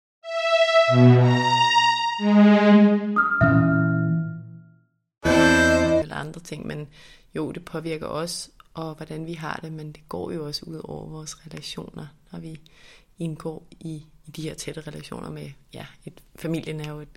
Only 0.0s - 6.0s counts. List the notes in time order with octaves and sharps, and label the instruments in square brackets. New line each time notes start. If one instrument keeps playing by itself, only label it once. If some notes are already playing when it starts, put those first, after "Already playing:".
[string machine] E5
B2
A#5
G#3
[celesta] D#6 F6
[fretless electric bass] A#2 E3 C#4 [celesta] E5 F6
[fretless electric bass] E2 C4 [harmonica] D4 A4 C5 [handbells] E4 G6 [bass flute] D#5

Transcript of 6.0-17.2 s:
eller andre ting, men jo, det påvirker os, og hvordan vi har det, men det går jo også ud over vores relationer, når vi indgår i, i de her tætte relationer med, ja, et, familien er jo et,